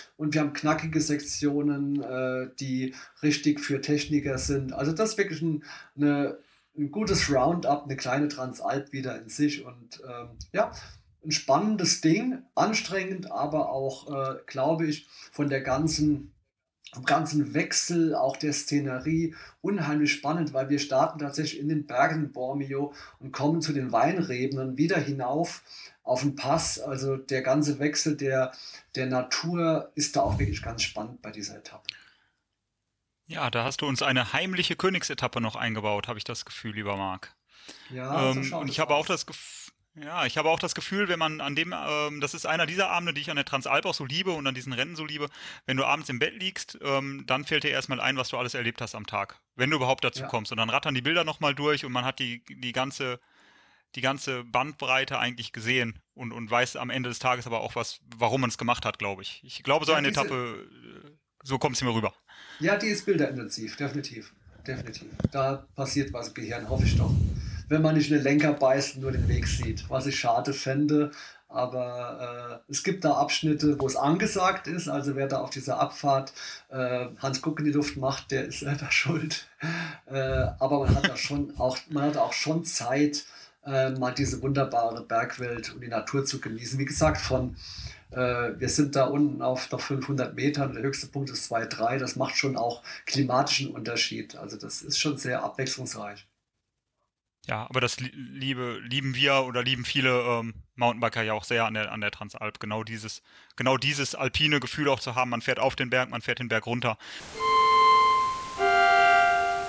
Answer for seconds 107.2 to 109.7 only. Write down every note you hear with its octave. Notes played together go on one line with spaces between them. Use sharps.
A4 C6
G4 F5